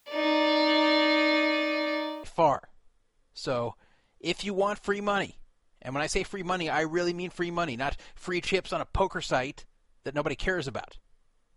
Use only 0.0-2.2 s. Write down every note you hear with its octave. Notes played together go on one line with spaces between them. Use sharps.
D#4 D5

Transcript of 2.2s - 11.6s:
far. So if you want free money, and when I say free money, I really mean free money, not free chips on a poker site that nobody cares about